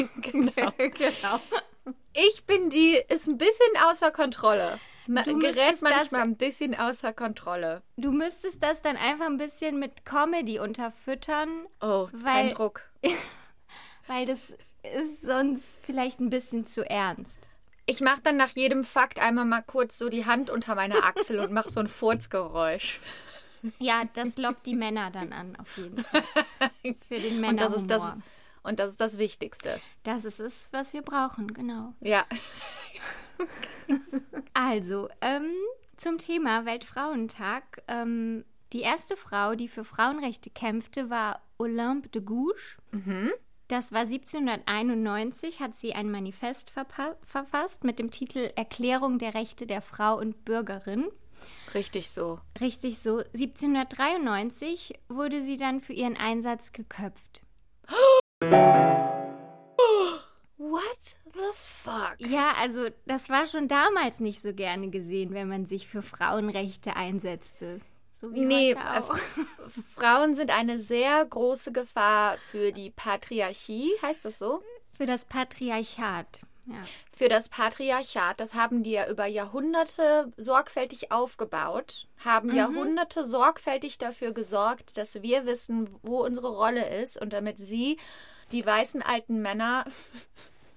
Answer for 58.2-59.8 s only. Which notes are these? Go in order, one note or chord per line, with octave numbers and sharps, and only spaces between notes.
E3
D3 F#3 F#4 C#5 E5 G5
C#3 E3